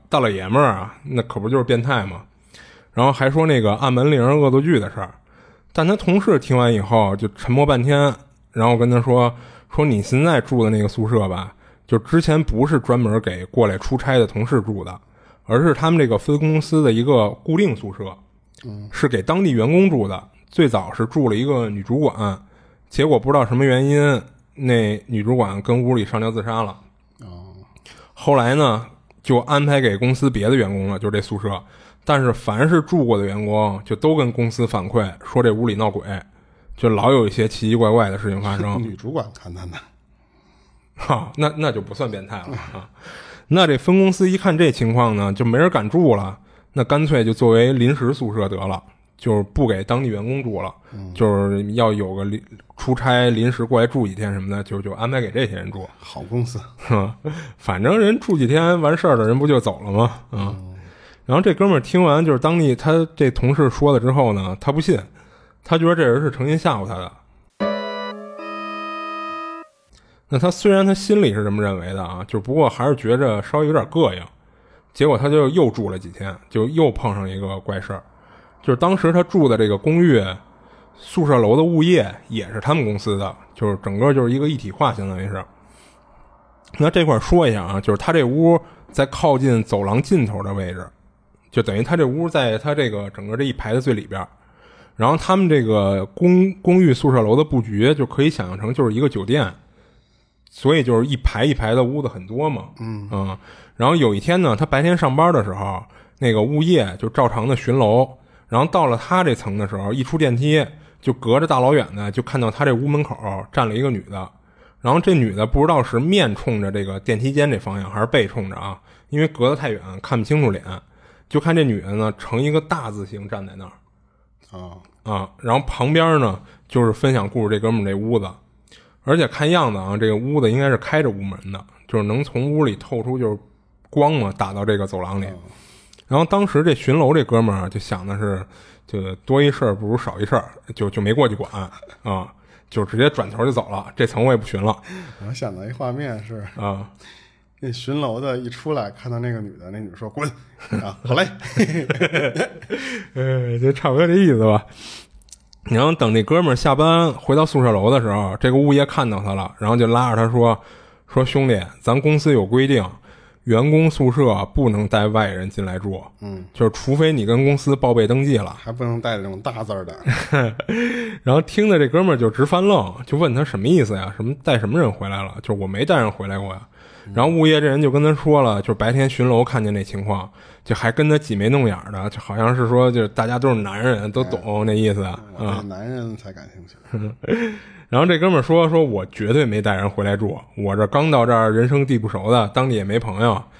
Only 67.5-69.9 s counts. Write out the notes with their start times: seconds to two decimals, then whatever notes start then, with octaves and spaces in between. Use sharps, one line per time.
67.60 G#3 B4 C#5 D5 E5 B5
68.39 E4 D#5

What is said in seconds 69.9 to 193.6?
那他虽然他心里是这么认为的啊，就不过还是觉着稍微有点膈应。结果他就又住了几天，就又碰上一个怪事儿，就是当时他住的这个公寓。宿舍楼的物业也是他们公司的，就是整个就是一个一体化，相当于是。那这块说一下啊，就是他这屋在靠近走廊尽头的位置，就等于他这屋在他这个整个这一排的最里边。然后他们这个公公寓宿舍楼的布局就可以想象成就是一个酒店，所以就是一排一排的屋子很多嘛。嗯嗯。然后有一天呢，他白天上班的时候，那个物业就照常的巡楼，然后到了他这层的时候，一出电梯。就隔着大老远的，就看到他这屋门口站了一个女的，然后这女的不知道是面冲着这个电梯间这方向，还是背冲着啊？因为隔得太远看不清楚脸，就看这女的呢成一个大字形站在那儿，啊啊，然后旁边呢就是分享故事这哥们这屋子，而且看样子啊，这个屋子应该是开着屋门的，就是能从屋里透出就是光嘛，打到这个走廊里。然后当时这巡楼这哥们儿就想的是。就多一事儿不如少一事儿，就就没过去管啊，就直接转头就走了。这层我也不巡了我想到一画面是，啊。那巡楼的一出来，看到那个女的，那女的说滚啊，好嘞，呃，就差不多这意思吧。然后等这哥们儿下班回到宿舍楼的时候，这个物业看到他了，然后就拉着他说：“说兄弟，咱公司有规定，员工宿舍不能带外人进来住，嗯，就是除非你跟公司报备登记了。还不能带这种大字儿的，”然后听的这哥们儿就直翻愣，就问他什么意思呀？什么带什么人回来了？就是我没带人回来过呀。然后物业这人就跟他说了，就是白天巡楼看见那情况，就还跟他挤眉弄眼的，就好像是说，就是大家都是男人，都懂那意思啊。男人才感兴趣。然后这哥们儿说：“说我绝对没带人回来住，我这刚到这儿，人生地不熟的，当地也没朋友，